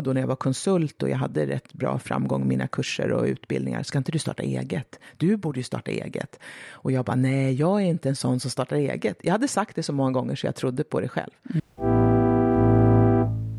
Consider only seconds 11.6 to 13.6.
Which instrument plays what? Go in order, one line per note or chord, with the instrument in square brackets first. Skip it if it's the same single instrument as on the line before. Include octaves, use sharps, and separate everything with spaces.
[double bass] A1 [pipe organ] B3 E4 G4
[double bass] A1 A2